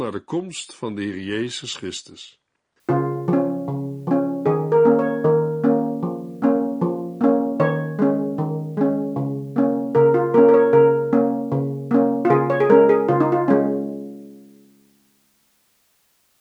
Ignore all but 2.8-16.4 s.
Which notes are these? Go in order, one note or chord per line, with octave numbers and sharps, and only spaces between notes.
C#3 F4
F3
C#4
C#3
F3 C#4
D#3 G#4
A#4
A#3 C#4
C#5
D#3 A#4
A#3 C#4
F3
A#3 C#4
F3
A#3 C#4
D#3 C#5
G#3 C#4
D#3
G#3 C#4
C#3
A#3 C#4
C#3 A#4
F4
A#3 C#4 A#4
A#4
C#5
C#3 A#4
A#3 C#4
C#3
A#3 C#4
F4
C#3 G#4
C#5
G#4
G#3 C#4 A#4
G#4
C#3 F4
D#4
F4
G#3 C#4